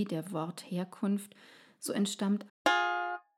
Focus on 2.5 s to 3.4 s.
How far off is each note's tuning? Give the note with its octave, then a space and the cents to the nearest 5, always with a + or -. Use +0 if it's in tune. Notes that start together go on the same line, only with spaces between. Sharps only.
F4 +20 G#4 +0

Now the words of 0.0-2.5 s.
der Wortherkunft, so entstammt